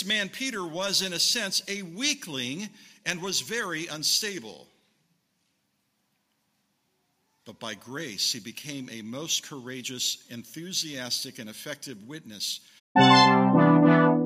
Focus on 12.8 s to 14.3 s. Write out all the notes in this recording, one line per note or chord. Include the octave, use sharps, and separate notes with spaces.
C3 G3 C4 F#5 A5
A5 C6
C3 G3 C4
E3 B3 D4
E3 B3 D4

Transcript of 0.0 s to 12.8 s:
man Peter was, in a sense, a weakling and was very unstable. But by grace, he became a most courageous, enthusiastic, and effective witness